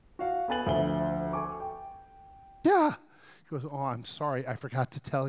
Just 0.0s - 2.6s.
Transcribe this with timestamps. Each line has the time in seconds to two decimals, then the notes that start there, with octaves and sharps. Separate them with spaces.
0.19 F#4 F5 F#5
0.48 B3 A4 B4 G#5 A6 F#7
0.67 D2 F3 E5 G7
1.33 A4 G#5 C#6 D6
1.60 G5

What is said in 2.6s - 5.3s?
Yeah. He goes, Oh, I'm sorry. I forgot to tell